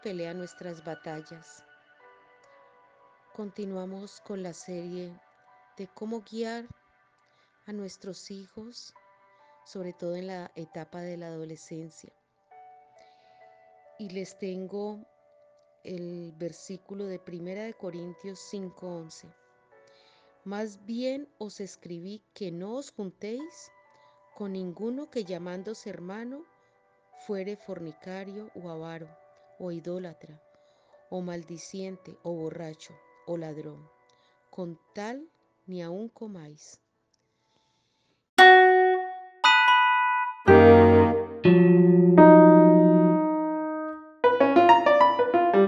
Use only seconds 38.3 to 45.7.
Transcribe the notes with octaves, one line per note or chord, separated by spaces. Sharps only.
F#4
A5 B5 D#6 F#6 B6 D#7
B5
F#2 D#3 A#3 G4
F3 F#3
D#4
B4
C#4
F4
A#5
D5
B5
B4
F4
G3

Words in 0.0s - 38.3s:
pelea nuestras batallas. Continuamos con la serie de cómo guiar a nuestros hijos, sobre todo en la etapa de la adolescencia. Y les tengo el versículo de 1 de Corintios 5:11. Más bien os escribí que no os juntéis con ninguno que llamándose hermano fuere fornicario o avaro, o idólatra, o maldiciente, o borracho, o ladrón. Con tal ni aun comáis.